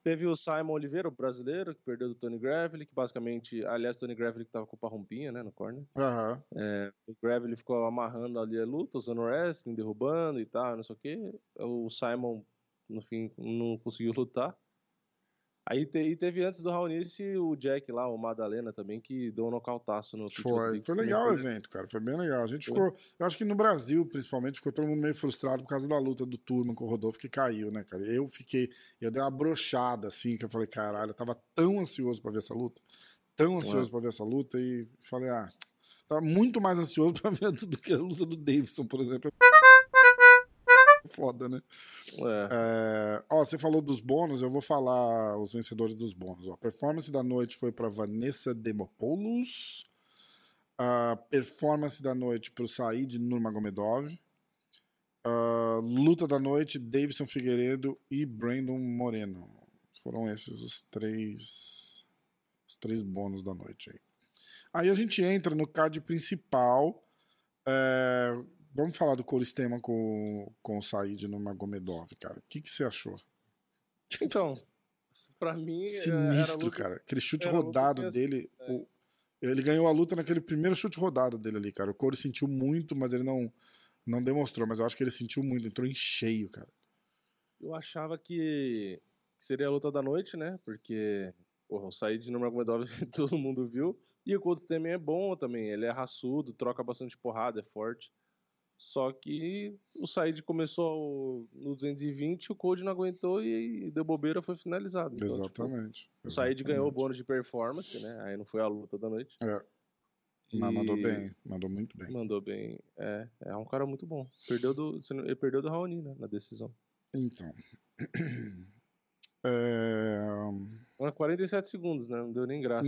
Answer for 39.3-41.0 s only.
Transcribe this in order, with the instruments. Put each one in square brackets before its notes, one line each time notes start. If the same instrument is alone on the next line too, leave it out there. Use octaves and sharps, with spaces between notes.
[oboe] B4
D#5
C5
C5
B4
B4
B4
C5
D5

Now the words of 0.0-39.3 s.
Teve o Simon Oliveira, o brasileiro, que perdeu do Tony Gravely, que basicamente, aliás, Tony Gravely que tava com o parrumpinha, né, no corner. Aham. O Gravely ficou amarrando ali a luta, usando wrestling, derrubando e tal, não sei o que. O Simon, no fim, não conseguiu lutar. Aí te- e teve antes do Raonice o Jack lá, o Madalena também, que deu um nocautaço no Foi, foi legal o evento, cara. Foi bem legal. A gente Foi. ficou. Eu acho que no Brasil, principalmente, ficou todo mundo meio frustrado por causa da luta do Turman com o Rodolfo que caiu, né, cara? Eu fiquei. Eu dei uma brochada, assim, que eu falei, caralho, eu tava tão ansioso pra ver essa luta. Tão ansioso pra ver essa luta e falei, ah. Tava muito mais ansioso pra ver do que a luta do Davidson, por exemplo.